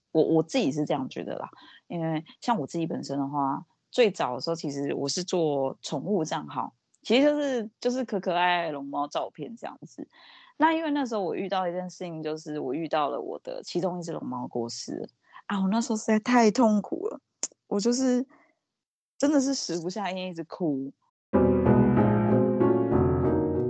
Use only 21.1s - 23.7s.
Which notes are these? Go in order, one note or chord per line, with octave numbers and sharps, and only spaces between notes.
E2 B2 G3 C4
C2 B2 G#3 B3
A#1 G#2 F3 G#3
B2 G#3 C4
A#2 F#3 A3 C#4 F4
F1 F2 D3 F#3 A3
F#2 D3 F3 A#3 D#4
B2